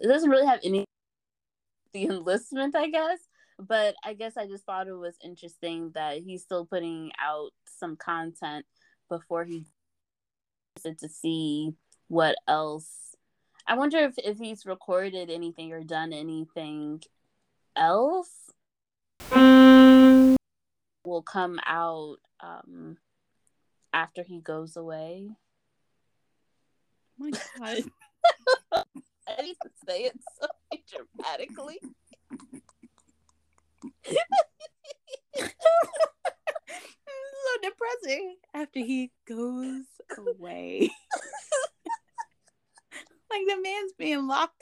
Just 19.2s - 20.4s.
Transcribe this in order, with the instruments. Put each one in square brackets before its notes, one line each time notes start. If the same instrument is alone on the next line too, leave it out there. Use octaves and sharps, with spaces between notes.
[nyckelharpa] C4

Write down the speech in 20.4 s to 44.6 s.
will come out um after he goes away. My god. I need to say it so dramatically. so depressing after he goes away. like the man's being locked